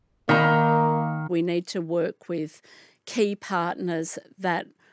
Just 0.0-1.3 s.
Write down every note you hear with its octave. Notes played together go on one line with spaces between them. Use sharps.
D#3 A#3 A#5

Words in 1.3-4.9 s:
We need to work with key partners that